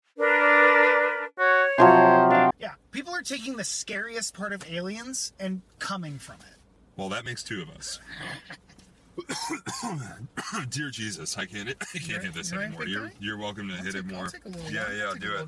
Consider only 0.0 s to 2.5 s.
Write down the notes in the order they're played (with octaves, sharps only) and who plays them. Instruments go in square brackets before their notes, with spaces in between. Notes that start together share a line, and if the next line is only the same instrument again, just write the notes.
[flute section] D4 A#4 B4
[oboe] D5
[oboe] F#4 [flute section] C#5
[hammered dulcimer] C3 F3 F#3 [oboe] C5
[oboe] D4 [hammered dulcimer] F5 G5